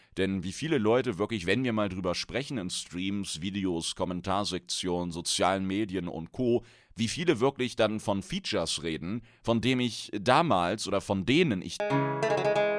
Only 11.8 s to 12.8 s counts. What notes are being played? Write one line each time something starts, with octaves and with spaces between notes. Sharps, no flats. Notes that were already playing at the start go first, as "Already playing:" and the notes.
Already playing: G#3
C#3 E3
A3
G#3
F#3
G#3
G#3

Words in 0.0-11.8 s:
Denn wie viele Leute wirklich, wenn wir mal drüber sprechen in Streams, Videos, Kommentarsektionen, sozialen Medien und Co., wie viele wirklich dann von Features reden, von dem ich damals oder von denen ich